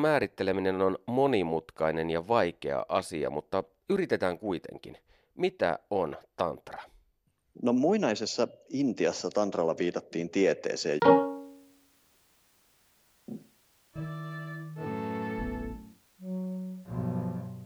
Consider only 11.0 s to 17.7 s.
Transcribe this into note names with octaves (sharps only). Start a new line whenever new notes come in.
C#4 A#4
D#3 E4 D5
F#2 A2 E3 A4
D#1 A1 B3
F#3
B1 G2 F3